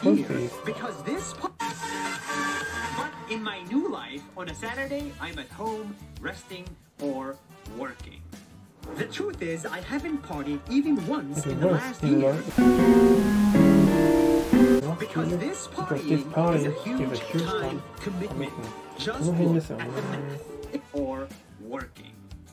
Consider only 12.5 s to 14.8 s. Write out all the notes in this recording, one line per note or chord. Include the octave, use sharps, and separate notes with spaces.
B3 F#4
F3 A#3 B3 F#4 G4 C5
G#3
D#3 G3 C#4 E4 G#4 C#5
D4 E4 F4 A#4
B3 C4 G4 C5